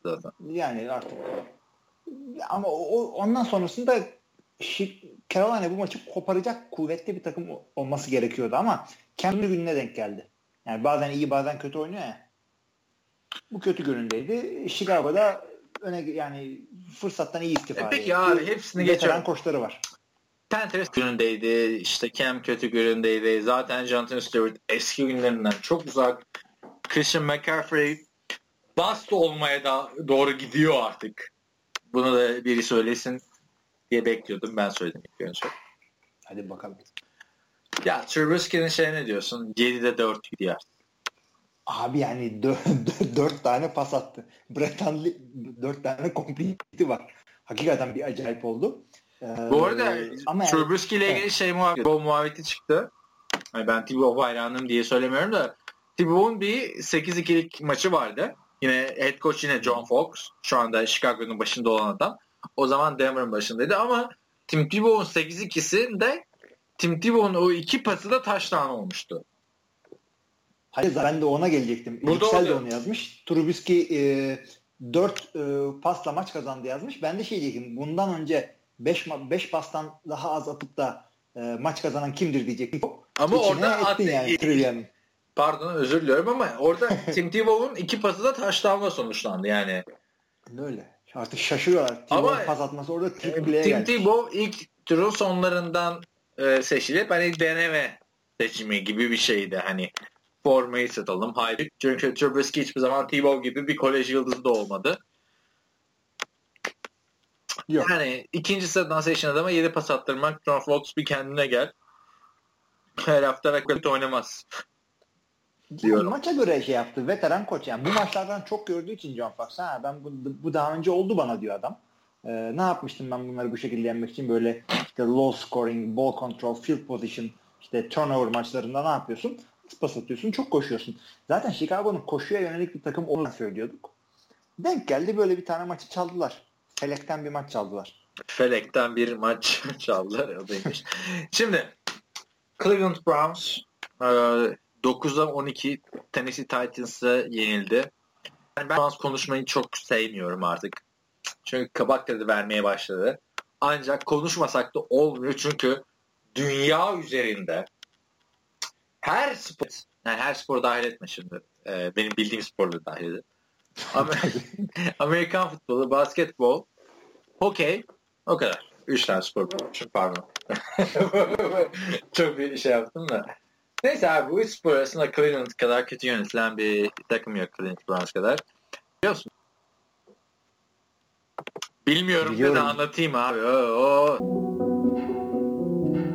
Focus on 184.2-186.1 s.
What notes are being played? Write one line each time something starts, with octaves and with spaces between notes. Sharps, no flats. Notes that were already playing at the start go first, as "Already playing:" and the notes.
Already playing: F3 F#3 B3
F#4
B3
B3
F#4
B3
F3
D#3